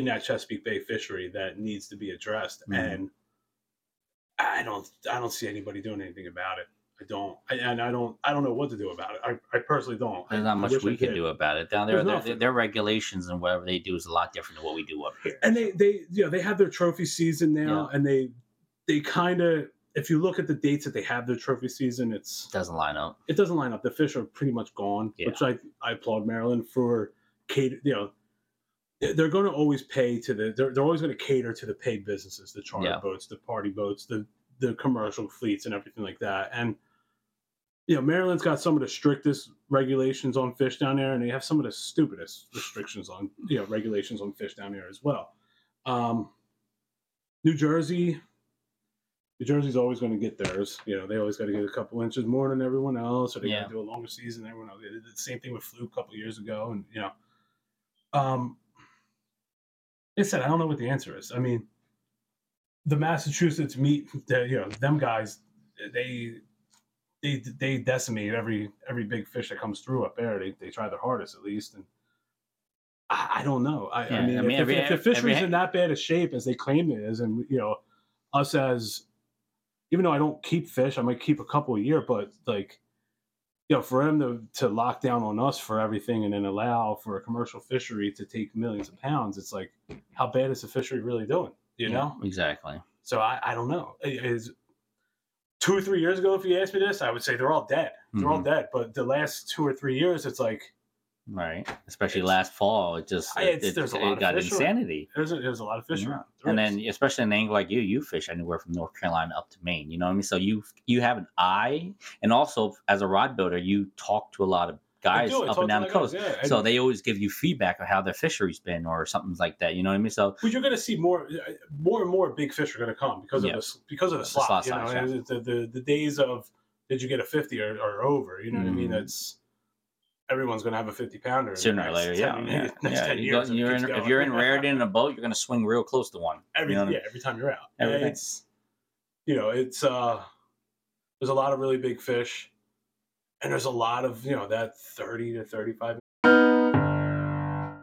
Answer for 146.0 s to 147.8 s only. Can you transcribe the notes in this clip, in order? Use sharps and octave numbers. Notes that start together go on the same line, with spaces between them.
B3 D#4 F6 G6
G1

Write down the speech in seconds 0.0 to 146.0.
that Chesapeake Bay fishery that needs to be addressed, Mhm. and I don't, I don't see anybody doing anything about it. I don't, I, and I don't, I don't know what to do about it. I, I personally don't. There's not I much we can do about it. Down there, their, their regulations and whatever they do is a lot different than what we do up here. and they they you know they have their trophy season now and they they kind of if you look at the dates that they have their trophy season it's doesn't line up. it doesn't line up the fish are pretty much gone Yeah. which i i applaud maryland for cater you know they're going to always pay to the they're, they're always going to cater to the paid businesses the charter Yeah. boats the party boats the the commercial fleets and everything like that and you know maryland's got some of the strictest regulations on fish down there and they have some of the stupidest restrictions on you know regulations on fish down there as well um new jersey new jersey's always going to get theirs you know they always got to get a couple inches more than everyone else or they Yeah. got to do a longer season than everyone else they did the same thing with fluke a couple years ago and you know um like I said, I don't know what the answer is. I mean, the Massachusetts meat, the, you know, them guys, they they they decimate every every big fish that comes through up there. They they try their hardest at least, and I, I don't know. I, Yeah, I mean, I mean, if, every- if the fishery's every- in that bad a shape as they claim it is, and you know, us as even though I don't keep fish, I might keep a couple a year, but like. You know, for them to, to lock down on us for everything and then allow for a commercial fishery to take millions of pounds, it's like, how bad is the fishery really doing? You know? exactly. So I, I don't know. Is two or three years ago, if you asked me this, I would say they're all dead. They're all Mhm. dead. But the last two or three years, it's like Right. Especially last fall, it just I- it, it's- it, there's a it lot of got insanity. there's a, there's a lot of fish Yeah. around. There And is. then, especially an angle like you, you fish anywhere from North Carolina up to Maine. You know what I mean? So you you have an eye, and also as a rod builder, you talk to a lot of guys do, up and down the my guys, coast. yeah. So And- they always give you feedback of how their fishery's been or something like that. You know what I mean? So But you're going to see more, more and more big fish are going to come because Yeah. of the because of the The slot. slot you know, size, yeah. the, the the days of did you get a fifty are, are over. You know what I mean? Mhm. That's everyone's going to have a fifty pounder sooner or later, 10 yeah, years- yeah. You go- you're in, if you're in Raritan in a boat, you're going to swing real close to one. every you know I yeah every time you're out Everything. it's you know it's uh there's a lot of really big fish and there's a lot of you know that 30 to 35